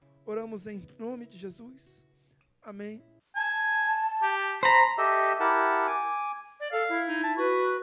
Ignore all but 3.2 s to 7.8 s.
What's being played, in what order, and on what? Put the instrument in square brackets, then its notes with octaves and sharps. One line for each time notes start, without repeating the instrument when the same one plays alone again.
[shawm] G#5 [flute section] A5
[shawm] G4
[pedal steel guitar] C5 A#5 [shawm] B5
[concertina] G4 A4 D#5 E5
E4 G4 A#4 F#5 A5
G#5 D6
[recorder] D5
[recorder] A4 [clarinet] F5
[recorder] E4
[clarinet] D#4
A5
[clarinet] F#4 [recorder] B4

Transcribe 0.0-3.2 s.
Oramos em nome de Jesus. Amém